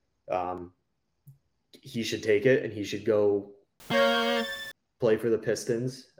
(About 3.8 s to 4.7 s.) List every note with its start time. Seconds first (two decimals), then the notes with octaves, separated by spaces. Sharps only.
3.91 A#3 C#5 G6
4.36 A6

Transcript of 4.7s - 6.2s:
play for the Pistons.